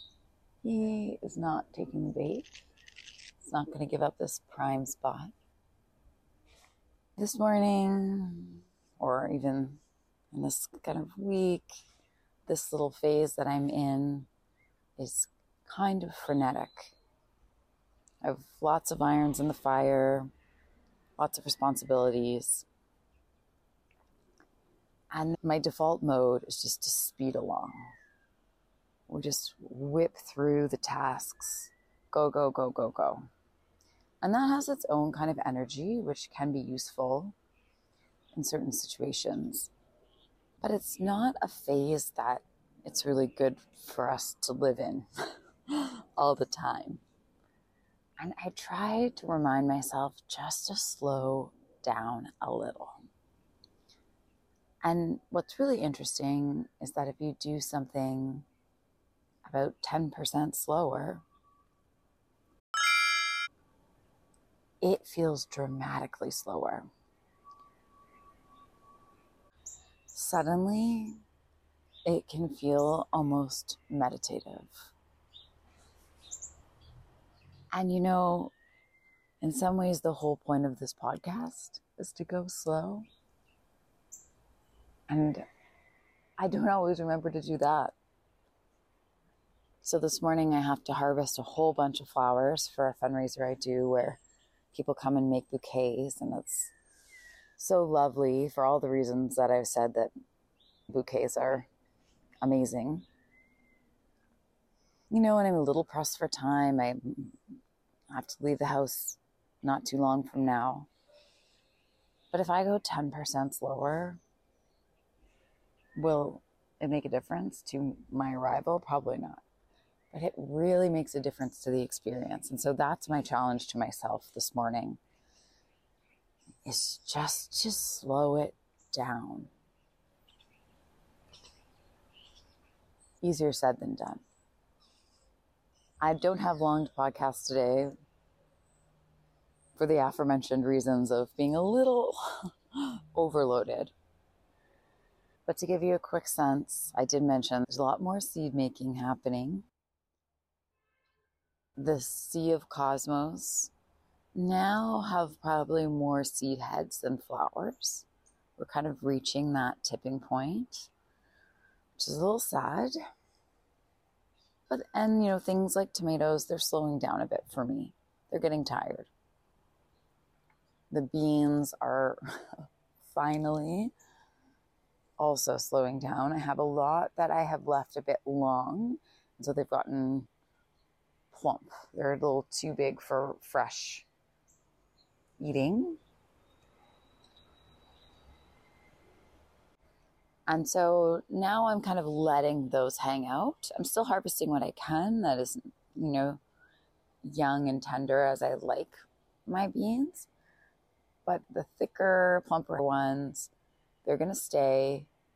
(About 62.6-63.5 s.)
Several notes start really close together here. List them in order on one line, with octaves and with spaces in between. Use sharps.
E6 G#6 F6 C7 D7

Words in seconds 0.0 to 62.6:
he is not taking the bait. He's not going to give up this prime spot. This morning, or even in this kind of week, this little phase that I'm in is kind of frenetic. I have lots of irons in the fire, lots of responsibilities. And my default mode is just to speed along we just whip through the tasks, go, go, go, go, go. And that has its own kind of energy, which can be useful in certain situations. But it's not a phase that it's really good for us to live in all the time. And I try to remind myself just to slow down a little. And what's really interesting is that if you do something about 10% slower,